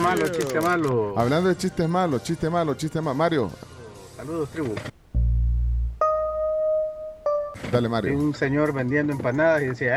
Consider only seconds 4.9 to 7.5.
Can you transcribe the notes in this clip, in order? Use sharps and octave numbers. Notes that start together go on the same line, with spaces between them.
A#1
D#5
D5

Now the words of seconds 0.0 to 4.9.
malo, chiste malo. Hablando de chistes malos, chiste malo, chiste malo. Mario, Saludos, tribu.